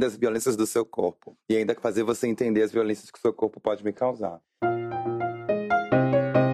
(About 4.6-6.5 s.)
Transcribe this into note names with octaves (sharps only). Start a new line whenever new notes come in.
A#2 F5
G5
A#2
F5
G#3 D#5
F5
C3 D#5
C#5
C3 D#5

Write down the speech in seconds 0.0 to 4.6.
as violências do seu corpo. E ainda fazer você entender as violências que o seu corpo pode me causar.